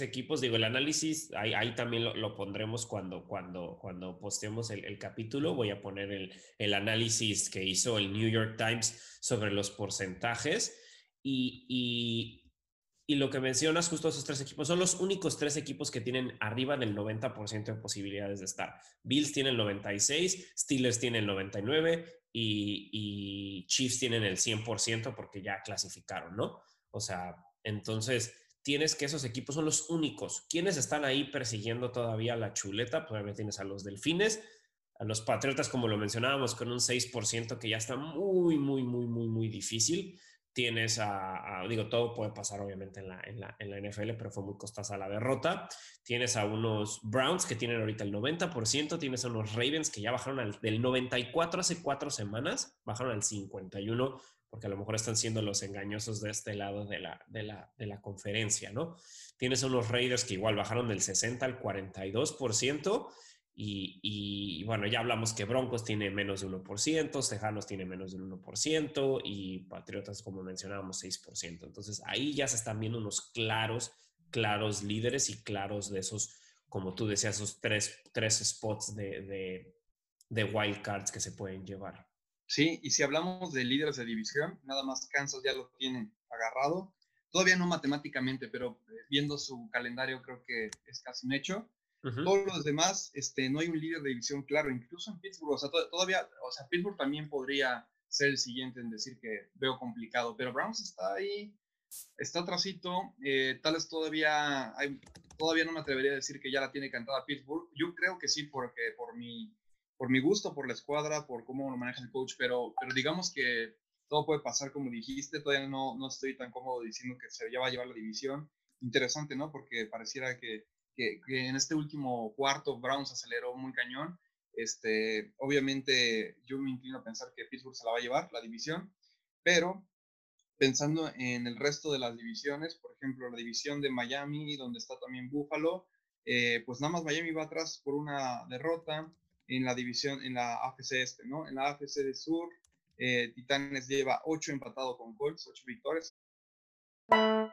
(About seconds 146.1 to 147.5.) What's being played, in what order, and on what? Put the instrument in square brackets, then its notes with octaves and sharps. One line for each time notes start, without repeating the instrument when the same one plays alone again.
[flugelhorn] A3 [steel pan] E5 B5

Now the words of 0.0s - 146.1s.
equipos, digo, el análisis, ahí, también lo, pondremos cuando, cuando, cuando postemos el, capítulo, voy a poner el, el, análisis que hizo el New York Times sobre los porcentajes y, y y lo que mencionas, justo esos tres equipos, son los únicos tres equipos que tienen arriba del 90% de posibilidades de estar. Bills tienen el 96, Steelers tienen el 99 y, Chiefs tienen el 100% porque ya clasificaron, ¿no? O sea, entonces tienes que esos equipos son los únicos. ¿Quiénes están ahí persiguiendo todavía la chuleta? Pues tienes a los Delfines, a los Patriotas, como lo mencionábamos, con un 6% que ya está muy, muy, muy, muy, muy difícil tienes a, digo, todo puede pasar obviamente en la, en, la, en la, NFL, pero fue muy costosa la derrota. Tienes a unos Browns que tienen ahorita el 90%, tienes a unos Ravens que ya bajaron al, del 94 hace cuatro semanas, bajaron al 51, porque a lo mejor están siendo los engañosos de este lado de la, de la, de la conferencia, ¿no? Tienes a unos Raiders que igual bajaron del 60 al 42%. Y, bueno, ya hablamos que Broncos tiene menos de 1%, Tejanos tiene menos de 1% y Patriotas, como mencionábamos, 6%. Entonces ahí ya se están viendo unos claros, claros líderes y claros de esos, como tú decías, esos tres, tres spots de, de, de wild cards que se pueden llevar. Sí, y si hablamos de líderes de división, nada más Kansas ya lo tiene agarrado. Todavía no matemáticamente, pero eh, viendo su calendario creo que es casi un hecho. Todos los demás, este, no hay un líder de división claro, incluso en Pittsburgh, o sea, todavía, o sea, Pittsburgh también podría ser el siguiente en decir que veo complicado, pero Browns está ahí, está atrasito, eh, tal vez todavía, hay, todavía no me atrevería a decir que ya la tiene cantada Pittsburgh, yo creo que sí, porque por mi, por mi gusto, por la escuadra, por cómo lo maneja el coach, pero, pero digamos que todo puede pasar como dijiste, todavía no, no estoy tan cómodo diciendo que se ya va a llevar la división, interesante, ¿no? Porque pareciera que que, en este último cuarto Browns aceleró muy cañón. Este, obviamente yo me inclino a pensar que Pittsburgh se la va a llevar, la división, pero pensando en el resto de las divisiones, por ejemplo, la división de Miami, donde está también Buffalo, eh, pues nada más Miami va atrás por una derrota en la división, en la AFC este, ¿no? En la AFC de Sur, eh, Titanes lleva 8 empatado con Colts, 8 victorias,